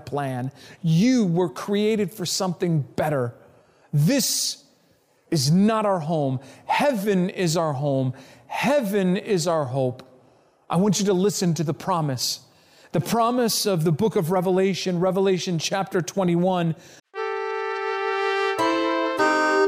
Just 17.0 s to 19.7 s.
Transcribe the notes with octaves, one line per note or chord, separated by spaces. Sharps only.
G4 A4
E4 C5
C4 D#4 G4